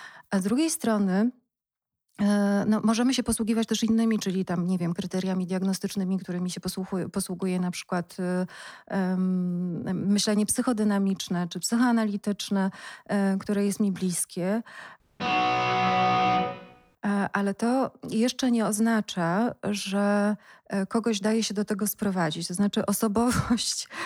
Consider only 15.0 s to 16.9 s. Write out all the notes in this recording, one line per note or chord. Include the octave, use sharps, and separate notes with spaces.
F#3 B3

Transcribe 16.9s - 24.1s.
ale to jeszcze nie oznacza, że kogoś daje się do tego sprowadzić. To znaczy, osobowość